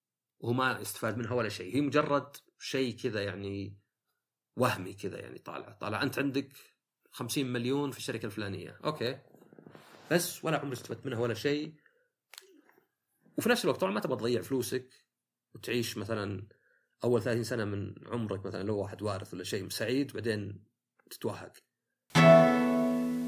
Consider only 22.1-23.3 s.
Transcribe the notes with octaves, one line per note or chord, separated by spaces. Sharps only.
E3 B3 A4 C#5 E5